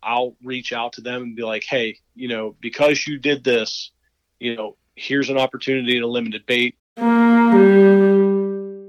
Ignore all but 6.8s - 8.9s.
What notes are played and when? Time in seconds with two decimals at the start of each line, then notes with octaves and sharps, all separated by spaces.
7.00 A#3
7.55 G3